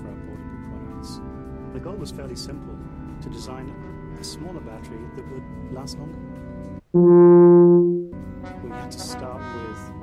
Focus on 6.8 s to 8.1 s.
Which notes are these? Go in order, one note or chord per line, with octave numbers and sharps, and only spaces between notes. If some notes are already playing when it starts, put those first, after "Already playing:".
F3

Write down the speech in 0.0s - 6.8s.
for our portable products, the goal was fairly simple to design a smaller battery that would last longer.